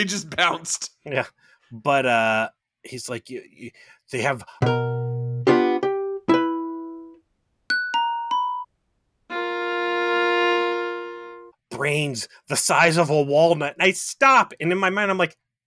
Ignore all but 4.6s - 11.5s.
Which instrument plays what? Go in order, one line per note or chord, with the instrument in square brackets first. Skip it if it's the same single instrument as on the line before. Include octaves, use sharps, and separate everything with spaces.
[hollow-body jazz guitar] B2 A#4
B3 D4 F4 G4
G4
E4 B4
[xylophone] F#6
A#5
B5
[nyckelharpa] F4 A#4